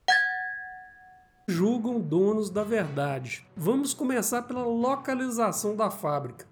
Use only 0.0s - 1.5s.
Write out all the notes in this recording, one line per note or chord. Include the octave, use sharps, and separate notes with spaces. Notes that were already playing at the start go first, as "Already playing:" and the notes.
F#5 G#6 A6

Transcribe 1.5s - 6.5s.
julgam donos da verdade. Vamos começar pela localização da fábrica.